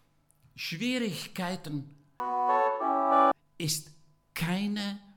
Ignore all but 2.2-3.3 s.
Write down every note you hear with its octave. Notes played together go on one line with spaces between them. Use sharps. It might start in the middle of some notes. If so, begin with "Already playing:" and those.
Already playing: B3 F#4
A4 C#5
C#4 E4 G4
B4 D5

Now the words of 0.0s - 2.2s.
Schwierigkeiten